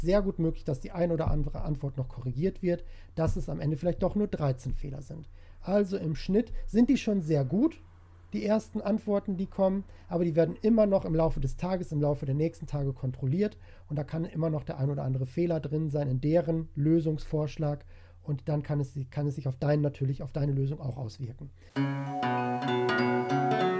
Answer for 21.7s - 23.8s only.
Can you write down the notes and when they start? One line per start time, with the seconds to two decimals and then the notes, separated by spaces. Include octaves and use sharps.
21.76 C#3 C#5
22.07 F#5
22.23 B2
22.37 B3
22.62 C#3
22.68 B2 F#4
22.89 A2
22.98 B2 C#5
23.29 C#3 F#5
23.51 A3
23.59 F#3 F#4